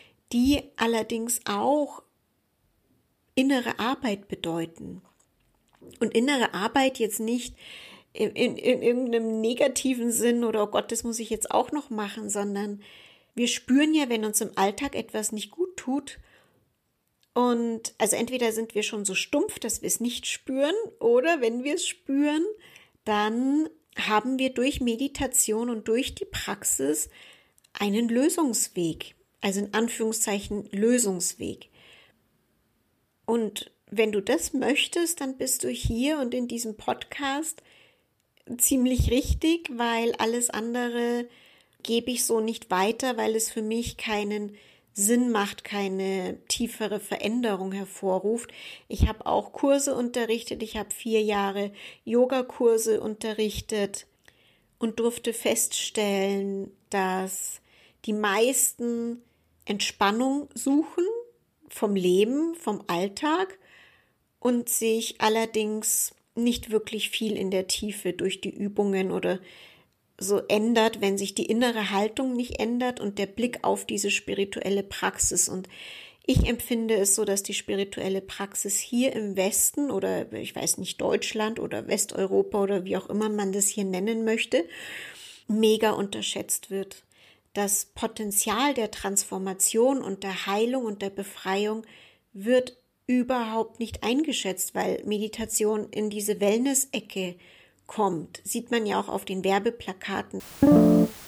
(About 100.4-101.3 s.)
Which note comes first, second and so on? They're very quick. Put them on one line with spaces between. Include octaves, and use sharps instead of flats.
C#4 D4 F3 A3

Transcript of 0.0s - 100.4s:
die allerdings auch innere Arbeit bedeuten. Und innere Arbeit jetzt nicht in, in, in irgendeinem negativen Sinn oder oh Gott, das muss ich jetzt auch noch machen, sondern wir spüren ja, wenn uns im Alltag etwas nicht gut tut, und also entweder sind wir schon so stumpf, dass wir es nicht spüren, oder wenn wir es spüren, dann haben wir durch Meditation und durch die Praxis einen Lösungsweg, also in Anführungszeichen Lösungsweg. Und wenn du das möchtest, dann bist du hier und in diesem Podcast ziemlich richtig, weil alles andere gebe ich so nicht weiter, weil es für mich keinen Sinn macht, keine tiefere Veränderung hervorruft. Ich habe auch Kurse unterrichtet, ich habe vier Jahre Yogakurse unterrichtet und durfte feststellen, dass die meisten Entspannung suchen vom Leben, vom Alltag und sich allerdings nicht wirklich viel in der Tiefe durch die Übungen oder so ändert, wenn sich die innere Haltung nicht ändert und der Blick auf diese spirituelle Praxis. Und ich empfinde es so, dass die spirituelle Praxis hier im Westen oder ich weiß nicht, Deutschland oder Westeuropa oder wie auch immer man das hier nennen möchte, mega unterschätzt wird. Das Potenzial der Transformation und der Heilung und der Befreiung wird überhaupt nicht eingeschätzt, weil Meditation in diese Wellness-Ecke kommt. Sieht man ja auch auf den Werbeplakaten.